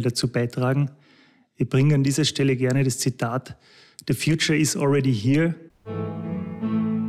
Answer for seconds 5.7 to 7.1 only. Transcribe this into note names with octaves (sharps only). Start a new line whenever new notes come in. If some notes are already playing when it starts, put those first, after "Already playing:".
G#2 E3 A3
F#2 E3
A2 E3 A3